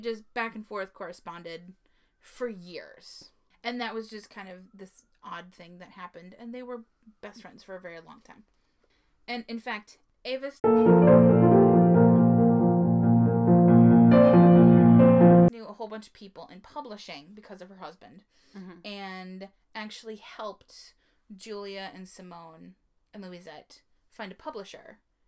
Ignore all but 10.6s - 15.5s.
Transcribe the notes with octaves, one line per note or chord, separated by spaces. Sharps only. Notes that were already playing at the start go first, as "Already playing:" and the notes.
A#3 A4
F3 A#4
D5
A#2 C5
A#2 A4
F4
A#3 G4
F3
A#2 A#4
A#2
A#3
F3
A#2
A#2
A#3
F3
A#2
A#2
C4 D5
F3
A#2
A#2
C4
F3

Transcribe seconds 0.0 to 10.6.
just back and forth corresponded for years and that was just kind of this odd thing that happened and they were best friends for a very long time and in fact avis